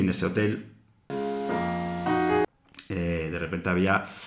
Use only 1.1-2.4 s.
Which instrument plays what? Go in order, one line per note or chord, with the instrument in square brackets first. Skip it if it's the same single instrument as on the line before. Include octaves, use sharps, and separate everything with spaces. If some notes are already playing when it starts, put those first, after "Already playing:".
Already playing: [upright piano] C#3 G#3 F4
F2 F3 A#3
D#4 F#4
G#4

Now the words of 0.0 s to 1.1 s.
en ese hotel